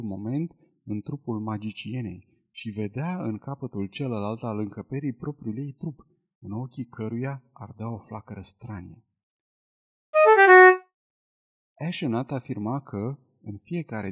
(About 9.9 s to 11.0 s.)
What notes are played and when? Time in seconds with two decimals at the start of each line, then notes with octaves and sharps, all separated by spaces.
10.15 D#5
10.26 A4
10.37 G4
10.48 F#4